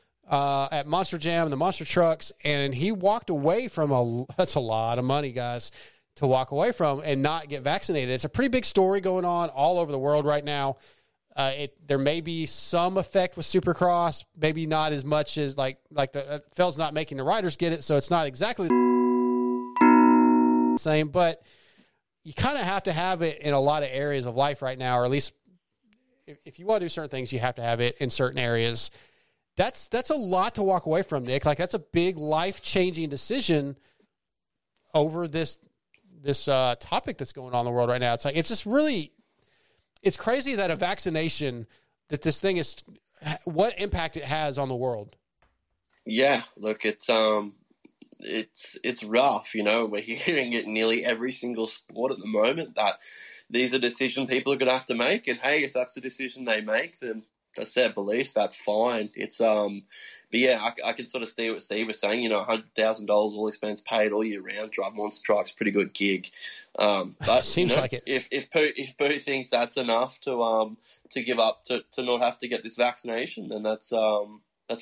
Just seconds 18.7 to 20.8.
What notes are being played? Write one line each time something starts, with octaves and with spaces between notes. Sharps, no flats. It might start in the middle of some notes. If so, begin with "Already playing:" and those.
Already playing: B3 F#4 B5
B5
B3 D#4 F#4 A#5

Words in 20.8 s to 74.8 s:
same, but you kind of have to have it in a lot of areas of life right now, or at least if, if you want to do certain things, you have to have it in certain areas. That's that's a lot to walk away from, Nick. Like that's a big life changing decision over this this uh, topic that's going on in the world right now. It's like it's just really. it's crazy that a vaccination that this thing is what impact it has on the world. Yeah, look, it's um, it's it's rough. You know, we're hearing it nearly every single sport at the moment that these are decisions people are going to have to make. And hey, if that's the decision they make, then that's their beliefs. That's fine. It's um, but yeah, I, I can sort of see what Steve was saying. You know, hundred thousand dollars all expense paid all year round. Drive monster trucks, pretty good gig. Um, but Seems you know, like it. If if Pooh, if Pooh thinks that's enough to um to give up to, to not have to get this vaccination, then that's um that's